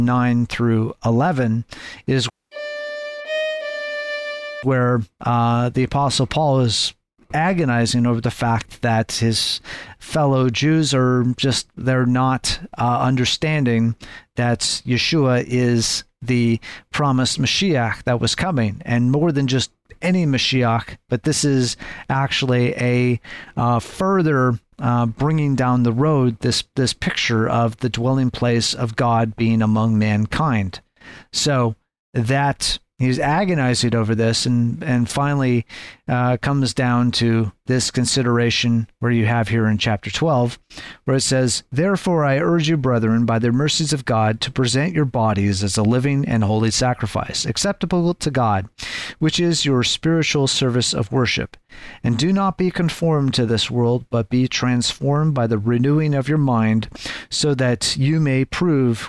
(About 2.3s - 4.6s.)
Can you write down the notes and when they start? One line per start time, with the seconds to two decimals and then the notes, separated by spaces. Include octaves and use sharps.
2.53 D5
3.26 D#5
3.63 D5